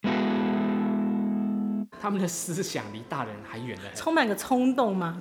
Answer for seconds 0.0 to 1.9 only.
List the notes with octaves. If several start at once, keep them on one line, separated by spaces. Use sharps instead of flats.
G#3 B3 E4 F#4 A4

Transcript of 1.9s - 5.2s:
他们的思想离大人还远得很。充满个冲动嘛。